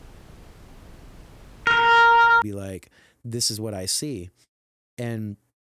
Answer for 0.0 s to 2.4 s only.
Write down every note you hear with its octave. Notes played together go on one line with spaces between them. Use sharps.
A#4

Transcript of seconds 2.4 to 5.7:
be like this is what i see and